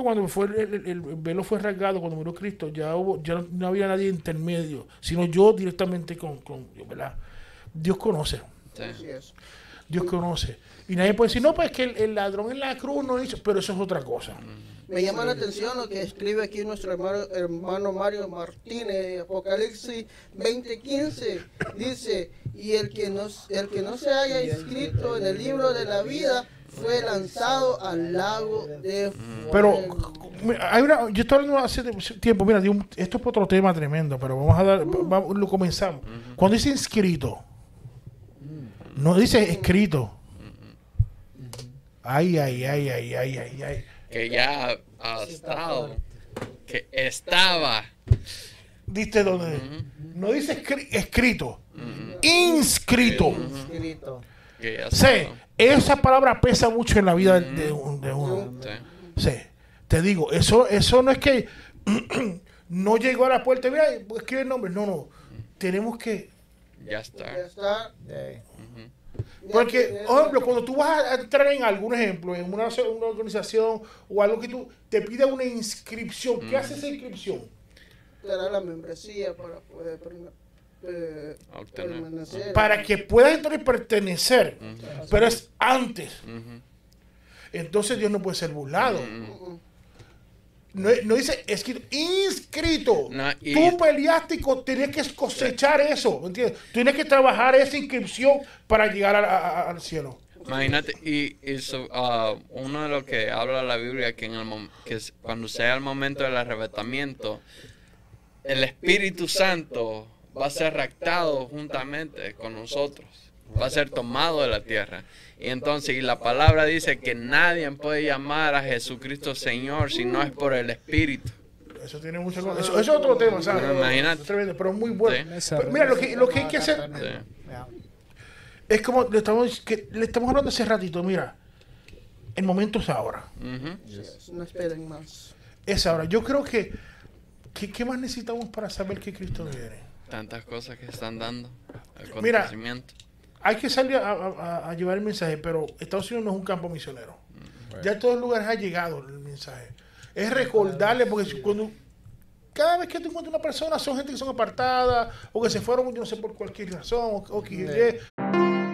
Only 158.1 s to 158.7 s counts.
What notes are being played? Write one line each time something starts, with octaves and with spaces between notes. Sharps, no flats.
C3 D#3 G3
F4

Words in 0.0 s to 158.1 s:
cuando fue el, el- el velo fue rasgado, cuando murió Cristo, ya hubo, ya no había nadie intermedio, sino yo directamente con, con Dios, ¿verdad? Dios conoce, Sí. Así es. Dios conoce. Y nadie puede decir, no, pues que el, el ladrón en la cruz no hizo, pero eso es otra cosa. Me llama la atención lo que escribe aquí nuestro hermano, hermano Mario Martínez, Apocalipsis 20:15. Dice, y el que, no, el que no se haya inscrito en el libro de la vida fue lanzado al lago de Pero fuego". mira, hay una, yo estaba hablando hace tiempo, mira, de un- esto es otro tema tremendo, pero vamos a dar, vamos- lo comenzamos. Cuando dice inscrito, no dice escrito. Ay, ay, ay, ay, ay, ay, ay. Que ya ha estado. Que estaba. ¿Viste dónde? No dice escri- escrito, inscrito. Escrito. Que ya Sí, esa palabra pesa mucho en la vida de, un- de uno. Sí. Sí, te digo, eso, eso no es que no llegó a la puerta, mira, escribe el nombre. No, no. Tenemos que. Ya Ya está. está. Ya Porque, tiene- por ejemplo, cuando tú vas a entrar en algún ejemplo, en una, una organización o algo que tú te pide una inscripción, ¿qué hace esa inscripción? te da la membresía para poder eh, permanecer. Para que puedas entrar y pertenecer. Pero es antes. Entonces Dios no puede ser burlado. Mm, No, no dice escrito, inscrito. No, y- Tú peleaste y co- tenías que cosechar eso, ¿me entiendes? Tienes que trabajar esa inscripción para llegar a- a- a- al cielo. Imagínate, y, y so- ah, uno de lo que habla la Biblia, que, en el que cuando sea el momento del arrebatamiento, el Espíritu Santo va a ser raptado juntamente con nosotros, va a ser tomado de la tierra. Y entonces, y la palabra dice que nadie puede llamar a Jesucristo Señor si no es por el Espíritu. Eso tiene mucho Eso, eso es otro tema, ¿sabes? Pero imagínate. Pero muy bueno. Sí. Pero mira, lo que, lo que hay que hacer Sí. es como le estamos, que le estamos hablando hace ratito. Mira, el momento es ahora. No esperen más. Es ahora. Yo creo que, que ¿qué más necesitamos para saber que Cristo viene? Tantas cosas que están dando. El Mira. Hay que salir a, a- a llevar el mensaje, pero Estados Unidos no es un campo misionero. Ya en todos los lugares ha llegado el mensaje. Es recordarle, porque cuando cada vez que tú encuentras una persona, son gente que son apartadas, o que se fueron, yo no sé, por cualquier razón, o, o que Y,